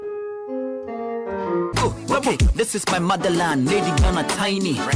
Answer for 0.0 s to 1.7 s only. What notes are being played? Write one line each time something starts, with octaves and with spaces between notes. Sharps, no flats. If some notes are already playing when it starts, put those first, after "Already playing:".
Already playing: G#4
C4
A#3
G3 A#4
F3